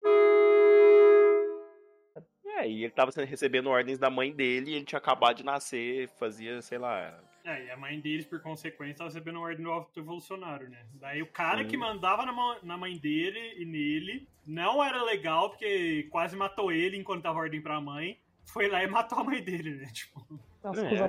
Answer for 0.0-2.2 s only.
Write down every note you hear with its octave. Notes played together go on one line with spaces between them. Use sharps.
E4 F#4 G#4